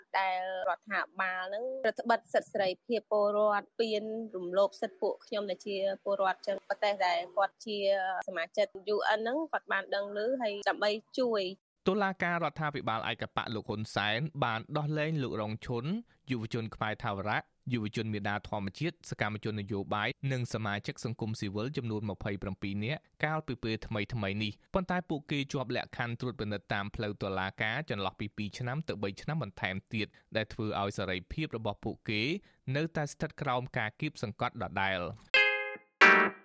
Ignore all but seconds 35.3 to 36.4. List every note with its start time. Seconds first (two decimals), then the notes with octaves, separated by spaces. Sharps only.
35.34 G#4 C5
36.01 F#3 G3 A3 A#3 D#4 G4